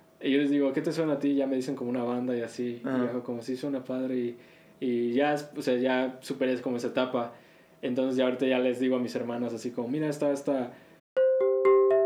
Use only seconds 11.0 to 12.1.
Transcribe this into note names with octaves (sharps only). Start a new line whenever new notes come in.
C5
G4
G4
E5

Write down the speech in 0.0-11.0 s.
y yo les digo ¿qué te suena a ti? y ya me dicen como una banda y así y Ajá. yo como sí suena padre y, y ya o sea ya superé como esa etapa entonces ya ahorita ya les digo a mis hermanos así como mira está esta